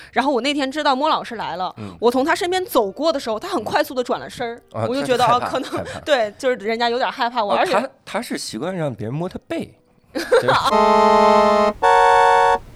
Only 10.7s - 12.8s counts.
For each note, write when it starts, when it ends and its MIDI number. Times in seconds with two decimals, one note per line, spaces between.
10.71 11.69 56
10.71 11.69 57
10.71 11.69 69
10.71 11.69 75
10.71 11.69 84
11.83 12.54 70
11.83 12.54 73
11.83 12.54 78
11.83 12.54 81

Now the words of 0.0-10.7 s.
然后我那天知道莫老师来了，嗯。我从他身边走过的时候，他很快速的转了身儿，啊我就觉得啊，可能对，就是人家有点害怕我，而且哦他他是习惯让别人摸他背，